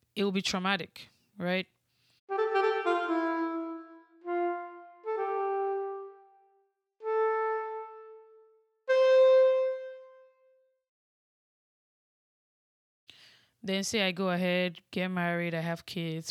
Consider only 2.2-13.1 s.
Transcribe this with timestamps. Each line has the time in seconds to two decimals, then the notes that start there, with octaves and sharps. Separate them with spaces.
2.30 G4
2.38 A4
2.55 G4
2.62 A4
2.85 F4
3.08 E4
4.24 F4
5.06 A4
5.17 G4
7.03 A4
8.89 C5